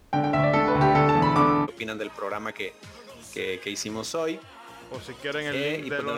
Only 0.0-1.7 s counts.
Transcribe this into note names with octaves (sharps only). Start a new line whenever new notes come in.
D3 G5
G5
D2 E5
D5
D3 A4
B4
D2
G4
D3 A4
A5
E2
B5
D3 D6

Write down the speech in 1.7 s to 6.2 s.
opinan del programa que, que hicimos hoy. O si quieren el eh, link del pues